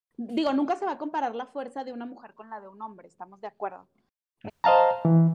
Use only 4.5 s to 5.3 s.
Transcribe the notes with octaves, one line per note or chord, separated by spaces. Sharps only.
C5 D#5 F5 A5 A#5
E3